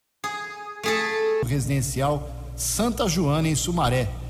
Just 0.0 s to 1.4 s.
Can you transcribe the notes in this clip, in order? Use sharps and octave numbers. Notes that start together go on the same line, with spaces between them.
G#4
A3 G#4 A4